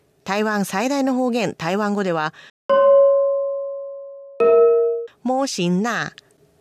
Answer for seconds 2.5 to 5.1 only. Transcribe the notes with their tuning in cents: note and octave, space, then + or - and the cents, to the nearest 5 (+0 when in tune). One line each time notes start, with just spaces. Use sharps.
C#5 +0 C6 +0
A#4 +0 E5 -5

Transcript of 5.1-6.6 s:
もうしんな。